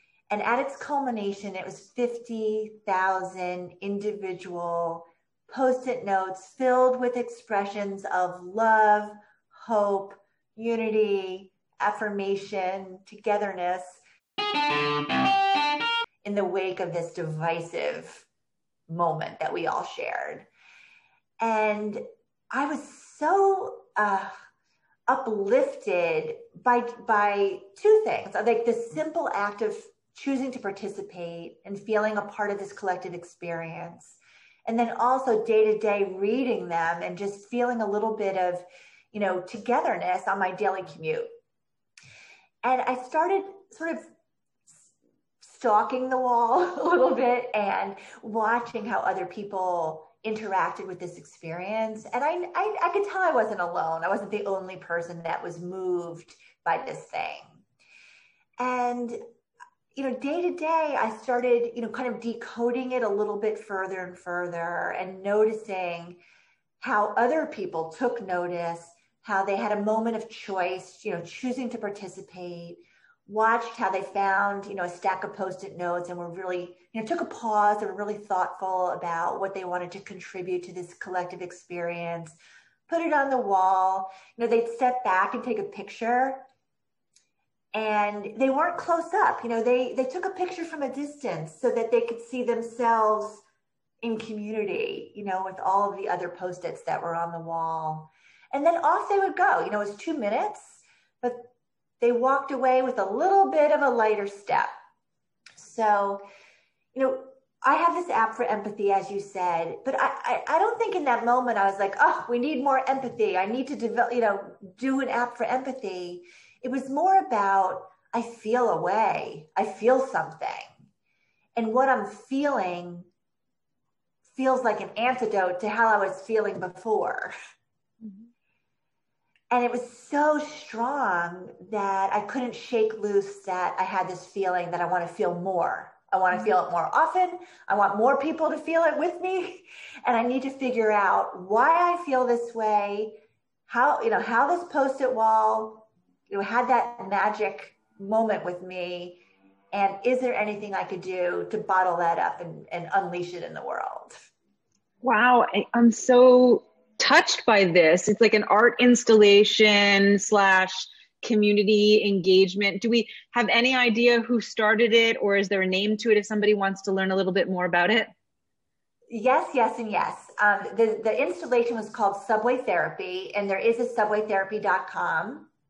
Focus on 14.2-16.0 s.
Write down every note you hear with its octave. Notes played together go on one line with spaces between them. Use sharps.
G#4
D4
D3
C2
G4
D4
A#4